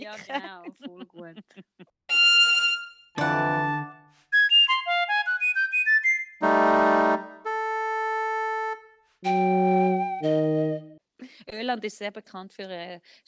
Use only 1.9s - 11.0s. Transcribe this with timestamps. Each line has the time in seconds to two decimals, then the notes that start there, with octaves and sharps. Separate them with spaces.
2.10 F6
3.18 F2 D3 E3 D5 F#5 A5
4.33 G#6
4.50 F7
4.68 C6
4.86 F5
5.08 G#5
5.26 F#6
5.41 D#7
5.55 G6
5.72 D#7
5.86 A6
6.04 C7
6.42 G3 A3 D#4
7.45 A4
9.25 F#3 G5
10.23 D#3 D#5